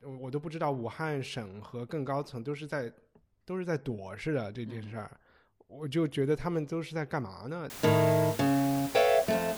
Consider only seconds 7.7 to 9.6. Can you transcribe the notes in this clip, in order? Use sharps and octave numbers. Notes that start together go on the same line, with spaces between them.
A2 D#3 E4
C#3
A4 B4 C#5 E5 F5 G5
F2 G#2 A3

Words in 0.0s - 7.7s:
我都不知道，武汉省和更高层都是在都是在躲似的这件事儿。我就觉得他们都是在干嘛呢？